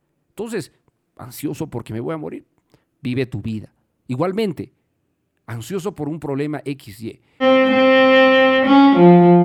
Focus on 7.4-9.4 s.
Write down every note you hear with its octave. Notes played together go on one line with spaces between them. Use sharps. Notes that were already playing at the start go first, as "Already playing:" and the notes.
Already playing: C4
C4
C#4
F3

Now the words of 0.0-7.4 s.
Entonces, ansioso porque me voy a morir, vive tu vida. Igualmente, ansioso por un problema XY,